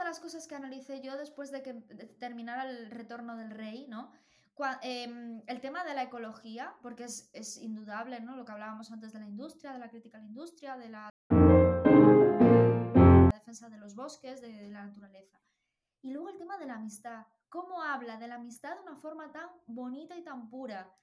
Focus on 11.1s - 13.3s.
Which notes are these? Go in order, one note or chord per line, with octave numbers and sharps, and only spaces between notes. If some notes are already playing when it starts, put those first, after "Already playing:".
F2 D#3 A#3 A#4
C5
C3 D#3 G#3 C4 C5
G#4
F4
A#2 F3 A#3
F2 C3 F3 C4